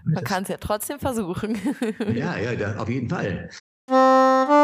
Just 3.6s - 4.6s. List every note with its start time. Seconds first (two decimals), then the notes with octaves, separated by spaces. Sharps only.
3.91 C4
4.48 D4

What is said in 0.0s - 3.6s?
Man kann es ja trotzdem versuchen. ja, ja, da, auf jeden Fall.